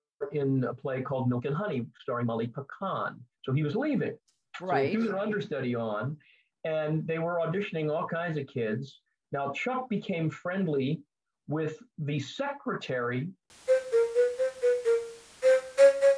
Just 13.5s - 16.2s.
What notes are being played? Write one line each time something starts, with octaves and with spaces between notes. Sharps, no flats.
C5
A#4
B4
C5
B4
A#4
C5
C#5
C#5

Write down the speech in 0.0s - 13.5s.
in a play called Milk and Honey, starring Molly Picon. So he was leaving. Right. So he was an understudy on, and they were auditioning all kinds of kids. Now, Chuck became friendly with the secretary